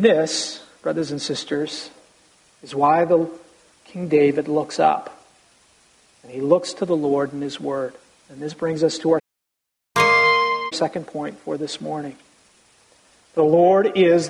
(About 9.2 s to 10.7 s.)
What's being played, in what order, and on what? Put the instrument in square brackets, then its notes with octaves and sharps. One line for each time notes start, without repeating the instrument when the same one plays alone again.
[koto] A#3 C#5 D#5 [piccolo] C6